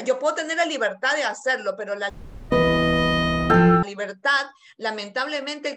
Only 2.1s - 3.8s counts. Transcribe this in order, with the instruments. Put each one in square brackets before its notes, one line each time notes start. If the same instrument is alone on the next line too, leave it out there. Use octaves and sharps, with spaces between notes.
[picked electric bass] C2 E3 B3 [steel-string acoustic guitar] B4 [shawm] D#5
[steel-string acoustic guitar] F3 F4 [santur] A4 G5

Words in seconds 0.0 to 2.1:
yo puedo tener la libertad de hacerlo, pero la